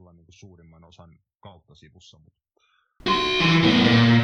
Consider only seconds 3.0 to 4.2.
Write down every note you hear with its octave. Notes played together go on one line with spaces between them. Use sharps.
F#4 C6
E3
A2 B3
A#2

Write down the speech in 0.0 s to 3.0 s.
olla niin kuin suurimman osan kautta sivussa. Mutta...